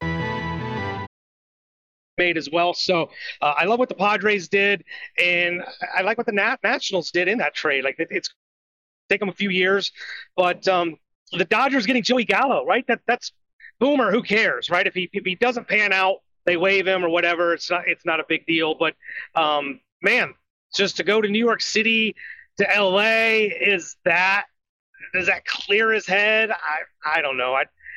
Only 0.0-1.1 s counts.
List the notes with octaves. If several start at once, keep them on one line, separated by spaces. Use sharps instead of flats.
E2 B4
B2 A3
E2
B2 A3
G2 B4